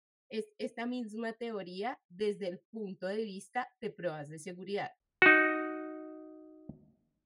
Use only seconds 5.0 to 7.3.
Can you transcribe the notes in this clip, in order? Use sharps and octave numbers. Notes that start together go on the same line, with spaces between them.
D#4 F#4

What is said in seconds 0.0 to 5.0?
esta misma teoría desde el punto de vista de pruebas de seguridad.